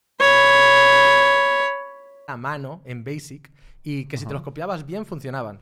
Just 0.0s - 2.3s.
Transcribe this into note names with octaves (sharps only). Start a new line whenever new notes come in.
C#5 B5